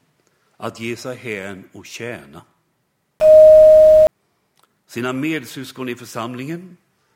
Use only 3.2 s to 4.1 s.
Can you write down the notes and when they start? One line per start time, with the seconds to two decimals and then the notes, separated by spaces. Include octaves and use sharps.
3.21 D#5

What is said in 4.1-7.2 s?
Sina medsyskon i församlingen,